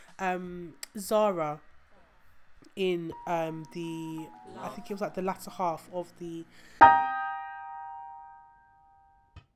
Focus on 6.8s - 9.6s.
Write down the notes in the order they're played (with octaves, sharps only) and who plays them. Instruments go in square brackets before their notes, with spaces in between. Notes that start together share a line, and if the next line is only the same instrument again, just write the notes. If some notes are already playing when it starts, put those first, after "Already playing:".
[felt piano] G5 A#5 D#6 G6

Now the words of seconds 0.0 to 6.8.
um, Zara, in um, the I think it was like the latter half of the